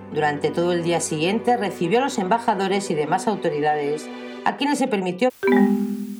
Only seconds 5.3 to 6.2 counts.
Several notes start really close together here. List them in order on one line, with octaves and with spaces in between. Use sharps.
G4 B3 G#3 G3